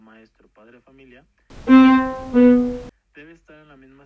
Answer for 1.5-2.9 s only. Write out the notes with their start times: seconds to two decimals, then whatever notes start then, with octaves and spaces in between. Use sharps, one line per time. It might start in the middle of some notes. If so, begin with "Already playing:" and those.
1.69 C4
2.33 B3